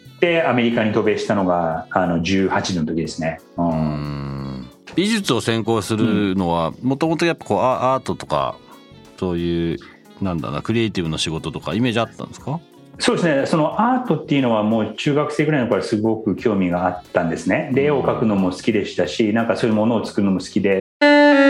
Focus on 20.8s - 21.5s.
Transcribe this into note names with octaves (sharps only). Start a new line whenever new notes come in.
D4
C#4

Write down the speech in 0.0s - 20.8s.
でアメリカに渡米したのがあの18の時ですね。うん美術を専攻するのはもともとやっぱこうアートとかそういうなんだなクリエイティブの仕事とかイメージあったんですか？そうですね。そのアートっていうのはもう中学生ぐらいの頃すごく興味があったんですね。で絵を描くのも好きでしたしなんかそういうものを作るのも好きで。